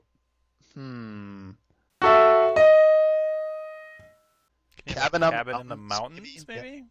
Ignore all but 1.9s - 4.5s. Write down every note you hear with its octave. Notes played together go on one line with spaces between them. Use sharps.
F#4 A4 E5
D#5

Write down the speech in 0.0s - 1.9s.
Hmm.